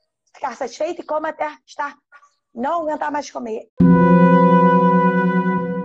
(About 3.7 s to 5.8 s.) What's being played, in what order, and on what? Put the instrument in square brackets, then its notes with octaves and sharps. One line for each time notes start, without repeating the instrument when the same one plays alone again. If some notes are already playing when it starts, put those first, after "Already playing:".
[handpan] F3 C4 [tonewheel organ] F#3 [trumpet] B4